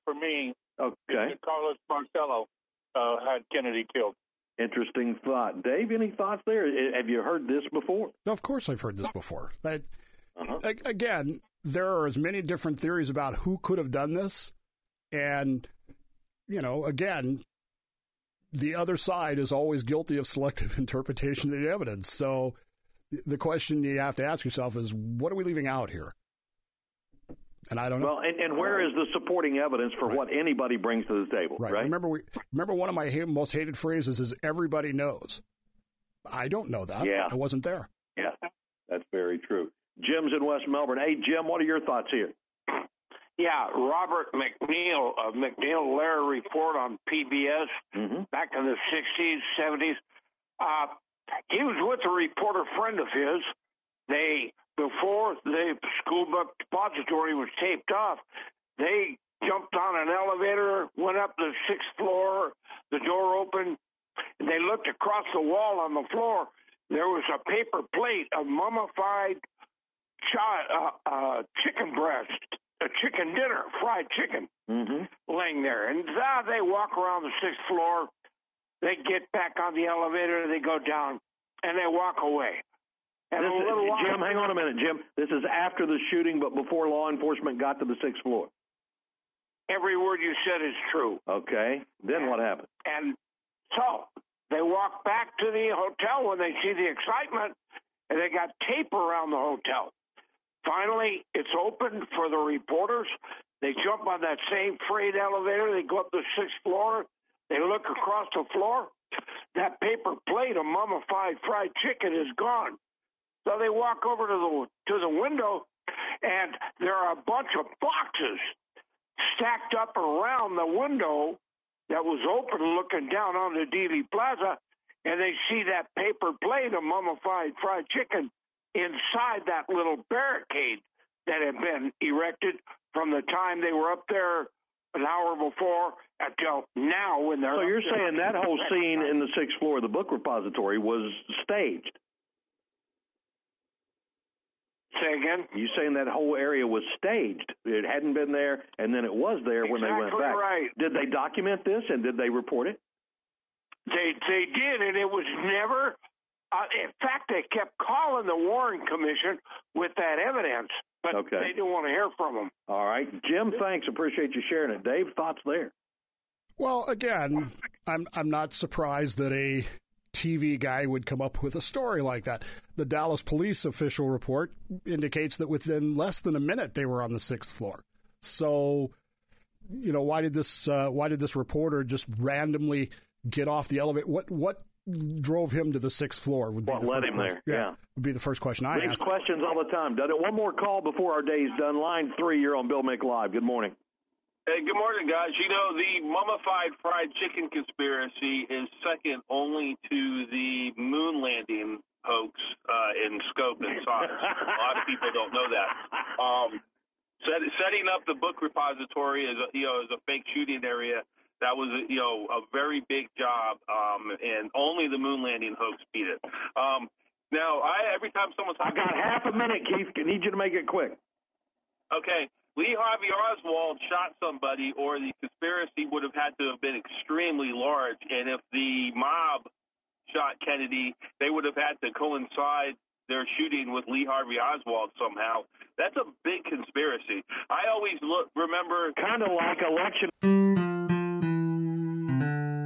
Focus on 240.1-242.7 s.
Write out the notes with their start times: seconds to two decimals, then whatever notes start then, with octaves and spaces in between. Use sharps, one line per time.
240.23 G3
240.56 F3
240.89 F3
241.22 E3
242.08 C3
242.21 D3